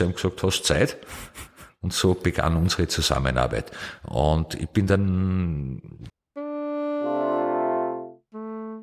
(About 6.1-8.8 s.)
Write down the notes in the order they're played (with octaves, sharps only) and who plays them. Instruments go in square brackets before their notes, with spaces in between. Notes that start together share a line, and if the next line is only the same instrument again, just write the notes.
[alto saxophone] D4
[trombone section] C3 A3 F4
[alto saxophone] A3